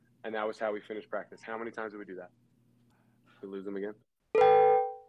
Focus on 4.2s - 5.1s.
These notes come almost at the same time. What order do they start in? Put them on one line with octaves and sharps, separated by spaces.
A4 B4 G5